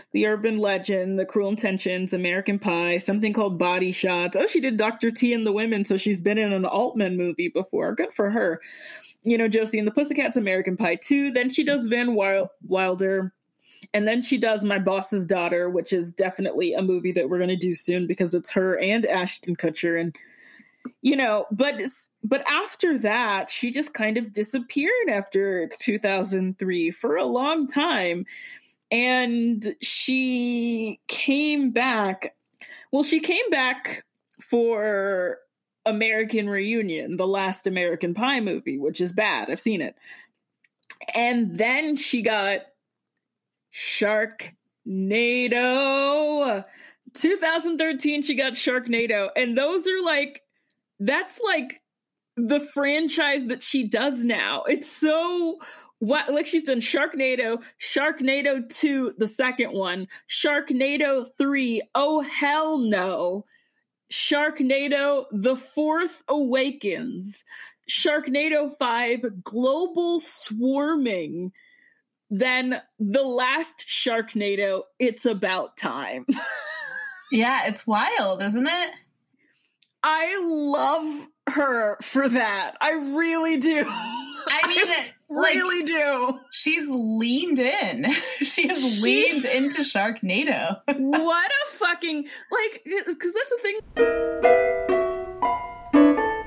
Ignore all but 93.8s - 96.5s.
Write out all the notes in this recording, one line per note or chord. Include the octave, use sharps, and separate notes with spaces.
E4 A#4 D#5
G4 B4 E5 F5
F#4 E5
F5 B5
D4 E4 B4 C#5
A4